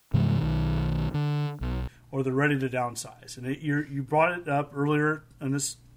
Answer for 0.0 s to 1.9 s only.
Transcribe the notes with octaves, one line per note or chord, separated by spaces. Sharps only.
G2 C3 E3 G#3
B1 D#3
D3
B1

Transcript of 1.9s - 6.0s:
or they're ready to downsize. And it, you you brought it up earlier in this